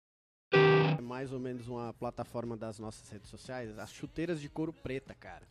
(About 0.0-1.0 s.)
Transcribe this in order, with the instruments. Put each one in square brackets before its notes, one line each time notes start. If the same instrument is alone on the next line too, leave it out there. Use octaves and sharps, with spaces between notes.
[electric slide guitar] D#3 C#4 B4 [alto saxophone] G4